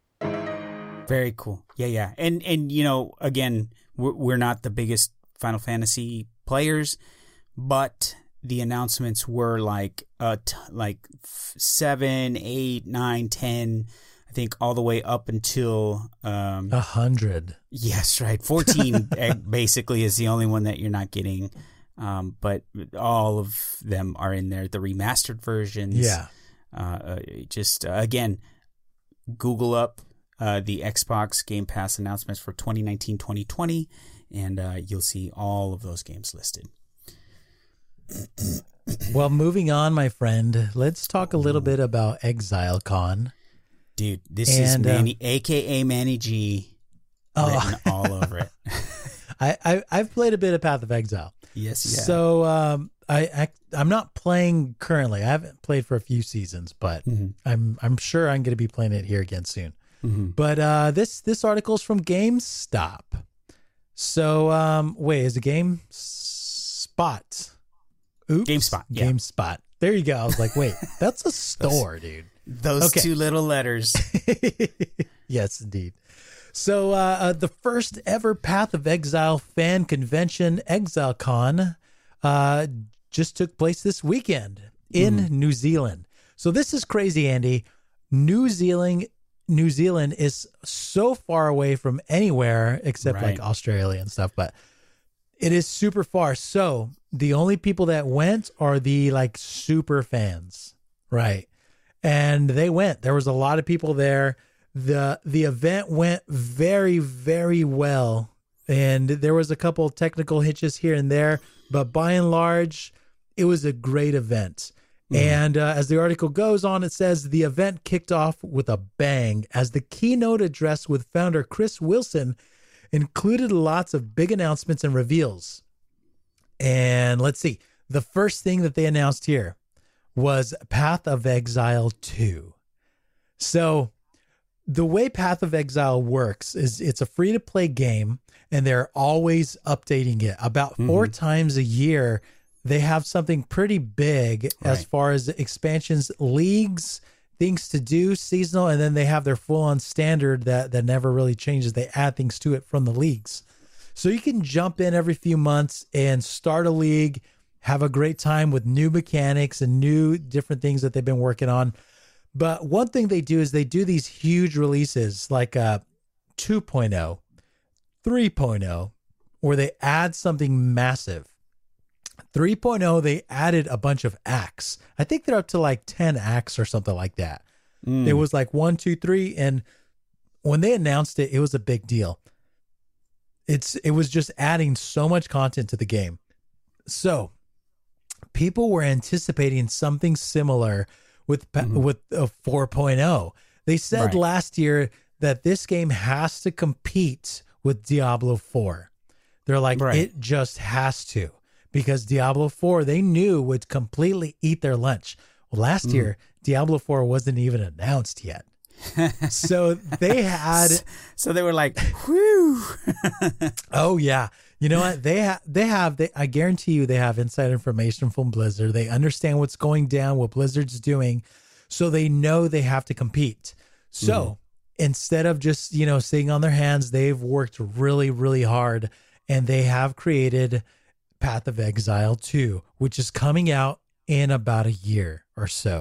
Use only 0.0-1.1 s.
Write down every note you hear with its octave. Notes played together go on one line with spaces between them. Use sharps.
G#1 G#2 E3 G#3 E5
E5
D#5